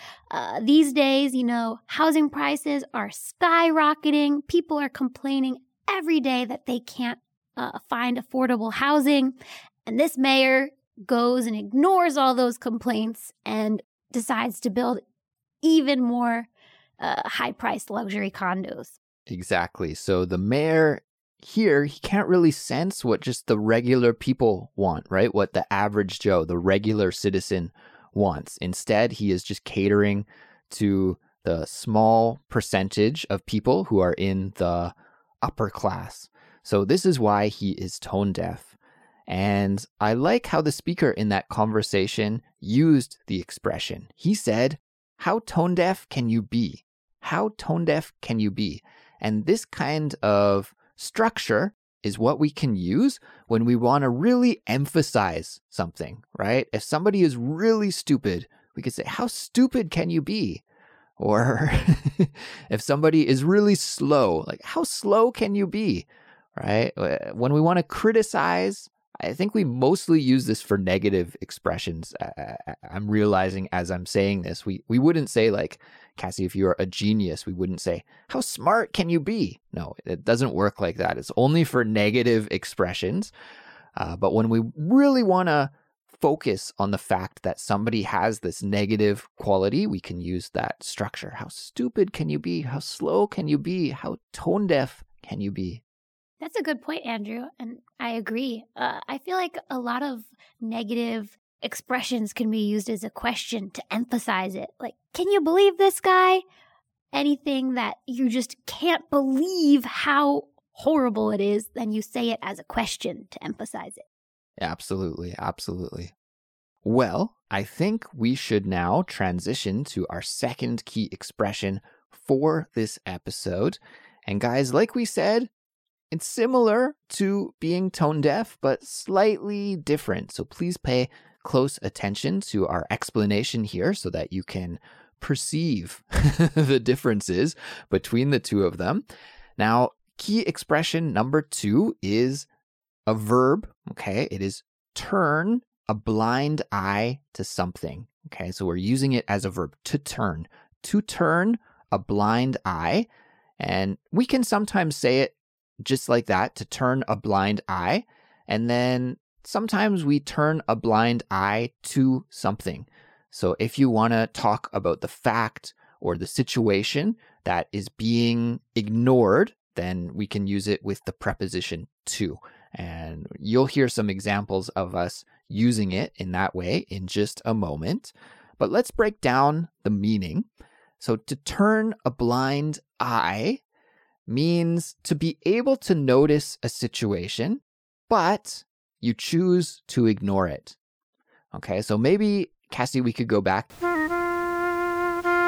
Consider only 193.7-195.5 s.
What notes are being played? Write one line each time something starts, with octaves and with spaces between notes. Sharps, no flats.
F4
D#4
F4
F4